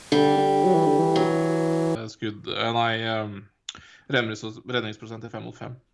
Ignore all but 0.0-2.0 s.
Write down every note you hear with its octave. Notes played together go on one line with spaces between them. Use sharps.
D3 G3
D3
F#3
E3
D3
E3
F#3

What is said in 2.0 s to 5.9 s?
skudd uh, Nei, um, redningsprosent i fem mot fem.